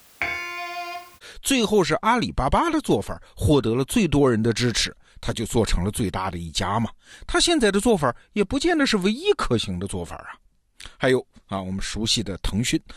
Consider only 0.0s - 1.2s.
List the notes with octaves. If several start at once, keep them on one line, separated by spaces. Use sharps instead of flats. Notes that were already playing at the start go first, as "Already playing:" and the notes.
F4 C#7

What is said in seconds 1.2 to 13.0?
最后是阿里巴巴的做法获得了最多人的支持，它就做成了最大的一家嘛。它现在的做法也不见得是唯一可行的做法啊。还有啊，我们熟悉的腾讯、